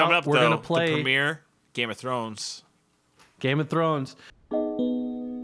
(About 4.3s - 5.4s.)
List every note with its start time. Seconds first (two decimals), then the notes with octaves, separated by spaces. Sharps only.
4.51 B3 D#4 G#4 D#5 F#5
4.79 B3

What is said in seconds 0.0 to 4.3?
coming up we're though? gonna play the premiere Game of Thrones. Game of Thrones.